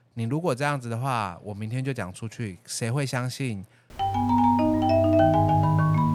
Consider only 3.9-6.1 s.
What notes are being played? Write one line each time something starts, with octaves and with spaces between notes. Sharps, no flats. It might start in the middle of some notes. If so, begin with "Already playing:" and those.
G2 G5
B3 G#5
B3 A#5
G#5
B3 A#5
D#4 D#5
G2
G5
G2 E5
D#4
E5
D#3 G5
G#2 G#5
D#3 G#5
D#3 B5
D#3 C#6
A#3 B5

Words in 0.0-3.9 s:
：“你如果这样子的话，我明天就讲出去，谁会相信？